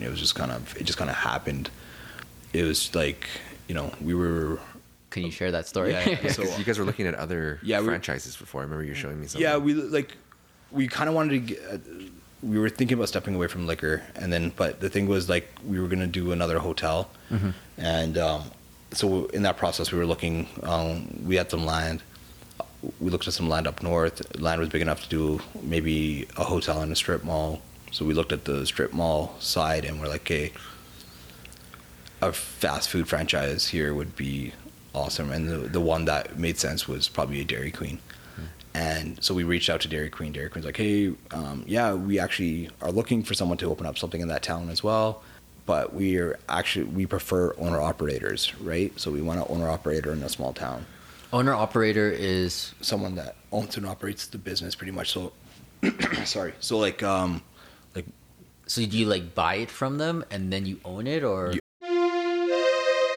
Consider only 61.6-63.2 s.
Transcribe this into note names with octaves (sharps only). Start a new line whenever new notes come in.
F4
C5 D#5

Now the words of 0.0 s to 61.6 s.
It was just kind of it just kind of happened. It was like you know we were Can you share that story? Yeah, yeah. Yeah, So- 'cause you guys were looking at other Yeah, we- franchises before. I remember you showing me something. Yeah, we like we kind of wanted to. Get, uh, we were thinking about stepping away from liquor, and then but the thing was like we were gonna do another hotel, and um, so in that process we were looking. Um, we had some land. We looked at some land up north. Land was big enough to do maybe a hotel and a strip mall. So we looked at the strip mall side, and we're like, okay, a fast food franchise here would be awesome. And the the one that made sense was probably a Dairy Queen. And so we reached out to Dairy Queen. Dairy Queen's like, hey, um, yeah, we actually are looking for someone to open up something in that town as well. But we are actually we prefer owner operators, right? So we want an owner operator in a small town, Owner operator is someone that owns and operates the business pretty much. So, sorry. So like, um, like so do you like buy it from them and then you own it or you